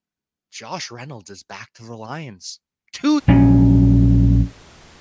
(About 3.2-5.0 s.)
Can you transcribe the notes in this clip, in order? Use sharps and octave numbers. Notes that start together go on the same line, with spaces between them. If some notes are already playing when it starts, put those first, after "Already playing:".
A#1 F#3 C#4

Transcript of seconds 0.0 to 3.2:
Josh Reynolds is back to the Lions. Two